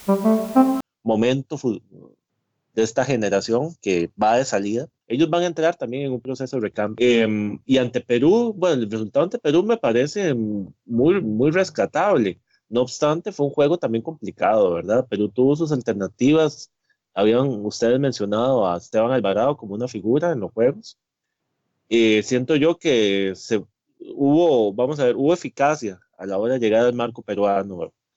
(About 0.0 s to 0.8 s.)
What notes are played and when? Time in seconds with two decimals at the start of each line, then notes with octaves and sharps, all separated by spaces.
0.08 G3
0.24 A3
0.56 C4